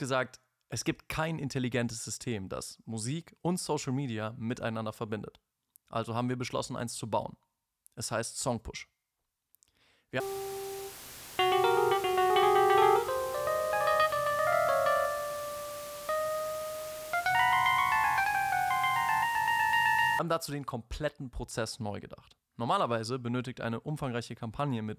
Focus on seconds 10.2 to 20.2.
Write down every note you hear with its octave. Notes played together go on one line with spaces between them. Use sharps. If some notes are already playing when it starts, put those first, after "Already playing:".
Already playing: G4
F#4
G4
A#4
G#4
G4
F#4
F#4
G#4
G4
G#4
G4
G4
A4
G#4
A#4
C5
D5
D#5
G#5
D5
D#5
D#5
D5
D5
D#5
F5
E5
C#5
D5
D#5
F5
F#5
A#5
B5
C6
C6
C#6
A5
G#5
G5
G#5
G5
F#5
C6
C6
A#5
A5
A#5
A5
A#5
A5
A#5
A5
A#5